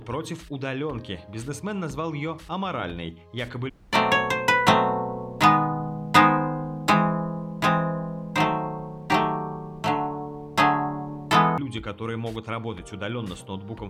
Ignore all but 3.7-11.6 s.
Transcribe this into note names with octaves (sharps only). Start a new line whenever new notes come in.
B2 F#3 A3 C4 D5
C#5
C5
B4
B2 F#3 A3 C4
D#3 G#3 B3
D#3 G#3 B3 C5
E3 G#3 C4
E3 G#3 C4
D#3 F#3 A3 C5
D#3 F#3 A3 G4
D3 F#3 A3
D3 F#3 A3 G#4
E3 G#3 B3 A4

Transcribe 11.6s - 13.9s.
люди, которые могут работать удаленно с ноутбуком